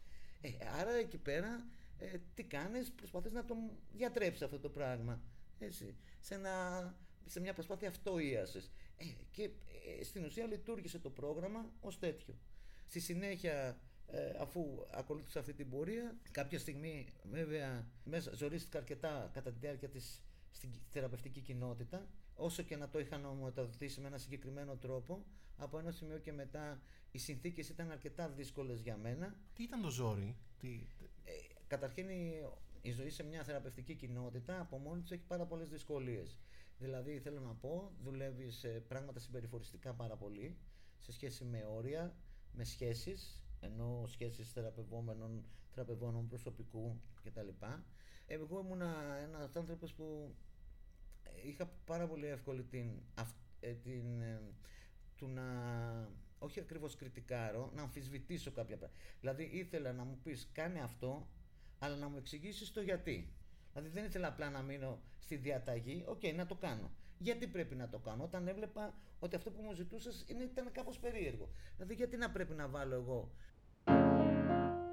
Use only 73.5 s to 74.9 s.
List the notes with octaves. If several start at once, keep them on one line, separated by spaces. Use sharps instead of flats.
F2 C#3 A3 C#4 F4
D#4
F4